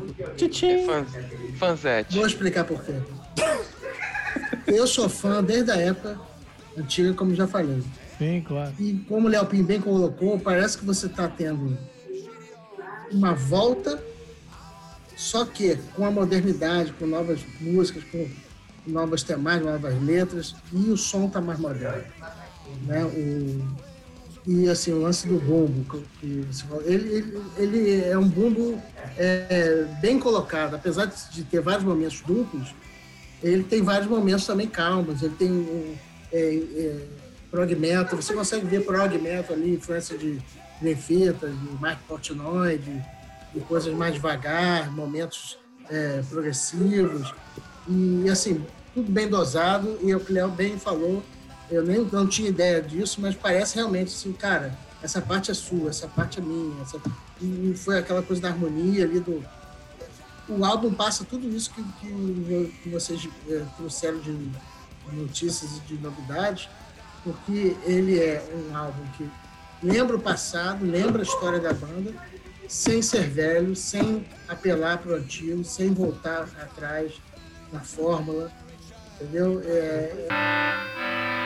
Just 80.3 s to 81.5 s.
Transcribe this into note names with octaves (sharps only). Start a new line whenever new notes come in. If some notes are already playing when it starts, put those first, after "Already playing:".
Already playing: A2 G3 D4 C5
A2 G3 B3 E4